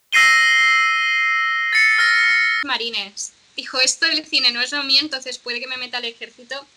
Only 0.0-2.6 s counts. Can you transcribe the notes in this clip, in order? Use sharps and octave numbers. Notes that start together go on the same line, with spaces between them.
E6 A#6 C7 D#7 G7
A6 C#7
F6 A#6